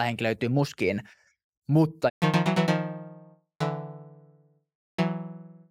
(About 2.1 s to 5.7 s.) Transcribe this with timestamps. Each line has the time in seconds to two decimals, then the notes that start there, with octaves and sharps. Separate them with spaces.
2.22 D#3 F3
2.34 D#3 F3
2.46 E3 F#3
2.56 E3 F#3
2.68 D#3 F3
3.60 D3 E3
4.98 E3 F#3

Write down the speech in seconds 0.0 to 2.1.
henkilöityy muskiin, mutta